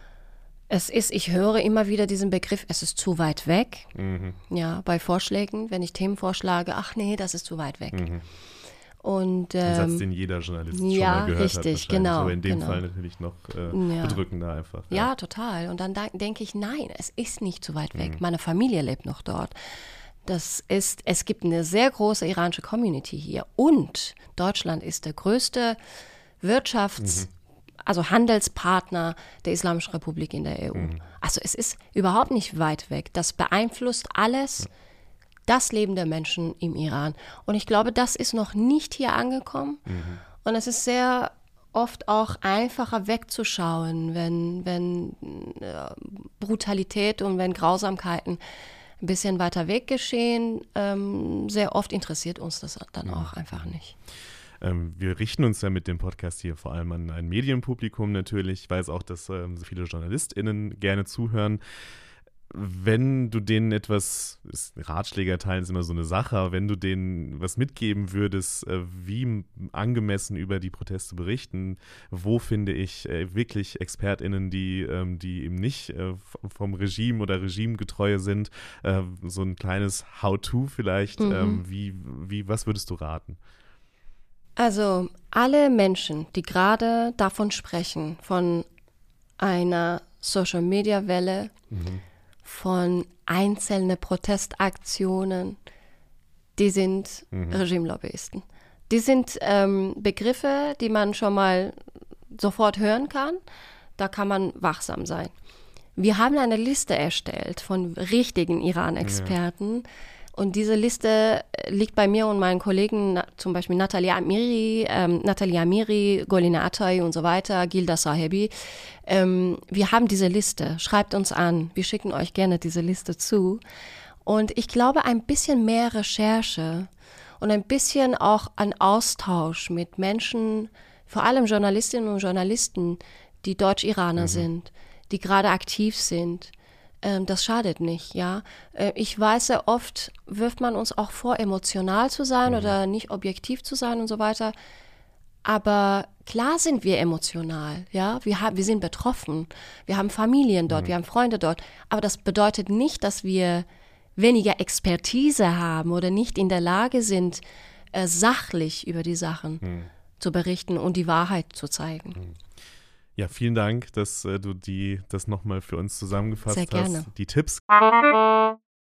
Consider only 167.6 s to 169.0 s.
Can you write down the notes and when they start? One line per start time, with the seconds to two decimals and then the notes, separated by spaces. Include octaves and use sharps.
167.71 G#3
167.81 A3
167.92 A#3
168.02 D4
168.13 A3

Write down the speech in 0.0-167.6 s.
Es ist, ich höre immer wieder diesen Begriff, es ist zu weit weg. Mhm. Ja, bei Vorschlägen, wenn ich Themen vorschlage, ach nee, das ist zu weit weg. Mhm. Und, ähm, Ein Satz, den jeder Journalist ja, schon mal gehört richtig, hat. Genau, aber in dem genau. Fall natürlich noch äh, ja. bedrückender einfach. Ja. ja. total. Und dann denke ich, nein, es ist nicht zu weit weg. Mhm. Meine Familie lebt noch dort. Das ist, es gibt eine sehr große iranische Community hier. Und Deutschland ist der größte Wirtschafts- mhm also Handelspartner der Islamischen Republik in der EU. Mhm. Also es ist überhaupt nicht weit weg. Das beeinflusst alles. Ja das Leben der Menschen im Iran. Und ich glaube, das ist noch nicht hier angekommen. Mhm. Und es ist sehr oft auch einfacher wegzuschauen, wenn, wenn äh, Brutalität und wenn Grausamkeiten ein bisschen weiter weg geschehen. Ähm, sehr oft interessiert uns das dann mhm. auch einfach nicht. Ähm, wir richten uns ja mit dem Podcast hier vor allem an ein Medienpublikum natürlich. Ich weiß auch, dass ähm, so viele JournalistInnen gerne zuhören wenn du denen etwas, Ratschläge erteilen ist immer so eine Sache, wenn du denen was mitgeben würdest, äh, wie angemessen über die Proteste berichten, wo finde ich äh, wirklich ExpertInnen, die, ähm, die eben nicht äh, vom Regime oder Regimegetreue sind, so ein kleines How-To vielleicht, mhm. Ähm, wie, wie, was würdest du raten? Also alle Menschen, die gerade davon sprechen, von einer Social-Media-Welle, mhm von einzelnen Protestaktionen, die sind mhm. Regimelobbyisten. Die sind ähm, Begriffe, die man schon mal sofort hören kann. Da kann man wachsam sein. Wir haben eine Liste erstellt von richtigen Iran-Experten. Ja und diese Liste äh, liegt bei mir und meinen Kollegen, zum Beispiel Natalia Amiri, ähm, Natalia Amiri, Golina Atay und so weiter, Gilda Sahebi. Ähm, wir haben diese Liste. Schreibt uns an. Wir schicken euch gerne diese Liste zu. Und ich glaube, ein bisschen mehr Recherche und ein bisschen auch ein Austausch mit Menschen, vor allem Journalistinnen und Journalisten, die Deutsch-Iraner mhm. sind, die gerade aktiv sind, ähm, das schadet nicht, ja. Äh, ich weiß ja oft, wirft man uns auch vor, emotional zu sein mhm. oder nicht objektiv zu sein und so weiter. Aber klar sind wir emotional, ja. Wir, haben, wir sind betroffen. Wir haben Familien dort, mhm. wir haben Freunde dort. Aber das bedeutet nicht, dass wir weniger Expertise haben oder nicht in der Lage sind, äh, sachlich über die Sachen mhm. zu berichten und die Wahrheit zu zeigen. Ja, vielen Dank, dass äh, du die, das nochmal für uns zusammengefasst hast, die Tipps